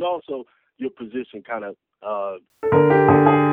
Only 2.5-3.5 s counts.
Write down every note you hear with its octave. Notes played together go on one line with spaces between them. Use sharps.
A4
D3 A#4
G4
D3 G#4
G#4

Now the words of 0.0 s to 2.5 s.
also your position kind of uh,